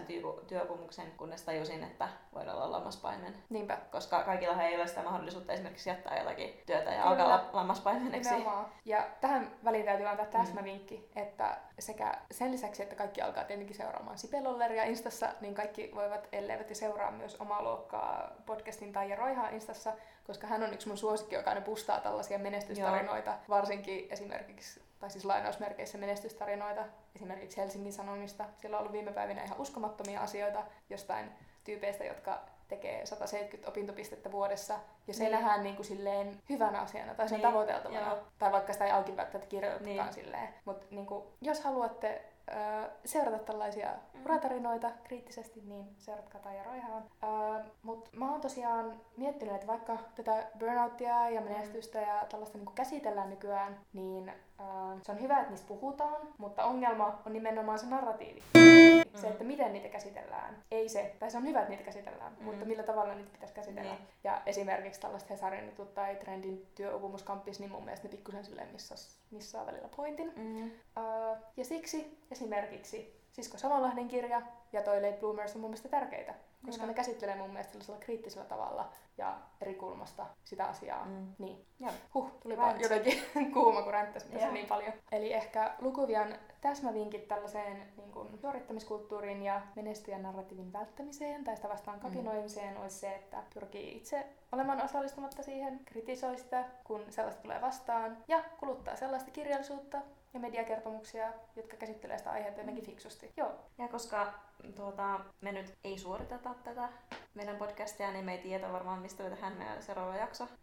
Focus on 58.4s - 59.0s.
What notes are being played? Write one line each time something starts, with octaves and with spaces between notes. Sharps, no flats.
E4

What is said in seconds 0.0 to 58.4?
työ- työpumuksen, kunnes tajusin, että voin olla lammaspaimen. Niinpä. Koska kaikilla ei ole sitä mahdollisuutta esimerkiksi jättää jotakin työtä ja Kyllä. alkaa lammaspaimeneksi. Nimenomaan. Ja tähän väliin täytyy antaa täsmävinkki, mm. että sekä sen lisäksi, että kaikki alkaa tietenkin seuraamaan Sipelolleria Instassa, niin kaikki voivat, elleivät ja seuraa myös omaa luokkaa podcastin tai Roihaa Instassa, koska hän on yksi mun suosikki, joka aina pustaa tällaisia menestystarinoita, Joo. varsinkin esimerkiksi tai siis lainausmerkeissä menestystarinoita, esimerkiksi Helsingin Sanomista. Siellä on ollut viime päivinä ihan uskomattomia asioita jostain tyypeistä, jotka tekee 170 opintopistettä vuodessa, ja se niin. nähdään niin kuin silleen hyvänä asiana, tai se on niin. tavoiteltavana, tai vaikka sitä ei auki välttämättä kirjoitetakaan niin. silleen. Mutta niin kuin, jos haluatte seurata tällaisia mm. uratarinoita kriittisesti, niin seuratkaa Taija Roihaan. Mutta mä oon tosiaan miettinyt, että vaikka tätä burnouttia ja menestystä mm. ja tällaista niin käsitellään nykyään, niin se on hyvä, että niistä puhutaan, mutta ongelma on nimenomaan se narratiivi.